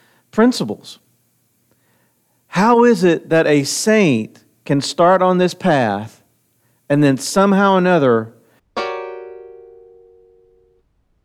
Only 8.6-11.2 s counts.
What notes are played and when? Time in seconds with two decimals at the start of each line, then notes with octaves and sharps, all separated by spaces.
8.77 F#4 G4 A#4 C#5 D5